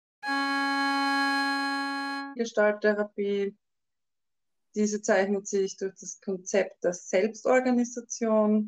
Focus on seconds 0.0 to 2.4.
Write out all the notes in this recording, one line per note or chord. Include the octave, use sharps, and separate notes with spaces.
C#4 G#5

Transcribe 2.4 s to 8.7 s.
Gestalttherapie. Diese zeichnet sich durch das Konzept der Selbstorganisation